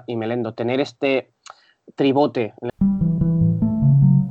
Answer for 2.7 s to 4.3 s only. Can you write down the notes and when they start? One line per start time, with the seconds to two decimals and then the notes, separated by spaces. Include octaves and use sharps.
2.81 G3
3.01 E3
3.21 E3
3.41 A2
3.62 A3
3.82 C#3
4.02 F#3